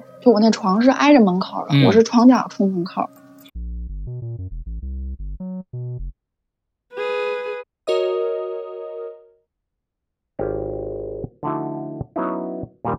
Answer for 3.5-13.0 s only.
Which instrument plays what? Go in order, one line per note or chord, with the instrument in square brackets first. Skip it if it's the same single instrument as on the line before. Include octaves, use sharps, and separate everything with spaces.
[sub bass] A#1
G1
B2
A#2
F#2
E1
A1
C2
G1
F#3
B2
F1
[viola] G#4 B4
[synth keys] F#4 A#4 C#5 D#5 D#6
[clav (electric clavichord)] G#1 F4 G4 C#5
D3 F3 A3 D#4 E4 F#4
F#3 B3 C#4 D#4 E4
A#2 D#3 G3 A#4 F5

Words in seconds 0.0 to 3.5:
就我那床是挨着门口的，我是床角出门口。